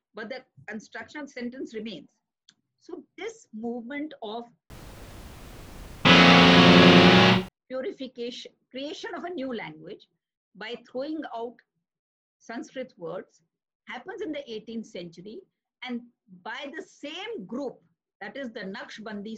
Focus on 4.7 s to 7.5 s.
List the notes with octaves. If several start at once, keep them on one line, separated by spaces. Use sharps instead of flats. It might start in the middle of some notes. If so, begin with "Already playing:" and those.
F2 A#2 F#3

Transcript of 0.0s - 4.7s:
but the construction of sentence remains. So this movement of